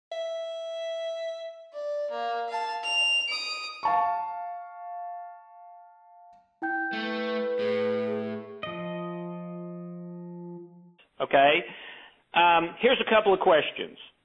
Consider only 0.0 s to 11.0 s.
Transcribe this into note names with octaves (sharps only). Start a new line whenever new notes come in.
E5
D5
A#3
F5 A5
F7
D#6 D7
F5 A5 C#6
E4 G5 G6
A3 B4
A2 G#4
F3 D#5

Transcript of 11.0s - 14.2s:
okay? Um, here's a couple of questions